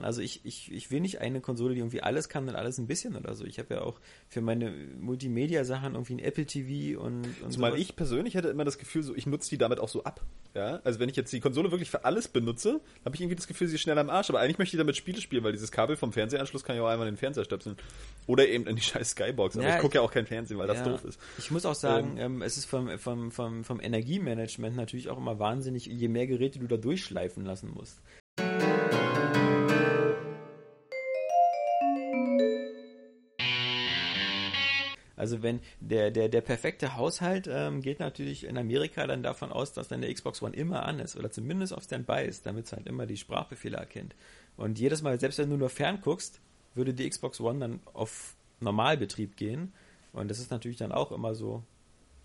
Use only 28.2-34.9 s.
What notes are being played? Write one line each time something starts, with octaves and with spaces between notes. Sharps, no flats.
F#3 A3
D#3 F3 G3 G#3 C4 F#4
B2 C#4 F4 A#5 C6
D3 A#5
G2 C3 G3 G#3 D#5
D#3 A3 D#4 D5
C5
D#5
F5
D5
F5
C#4
C5
B3
C#5
A4
B2
F2
G2
C#4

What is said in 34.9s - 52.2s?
Also wenn der, der, der perfekte Haushalt ähm, geht natürlich in Amerika dann davon aus, dass deine Xbox One immer an ist oder zumindest auf Standby ist, damit es halt immer die Sprachbefehle erkennt. Und jedes Mal, selbst wenn du nur fern guckst, würde die Xbox One dann auf Normalbetrieb gehen. Und das ist natürlich dann auch immer so,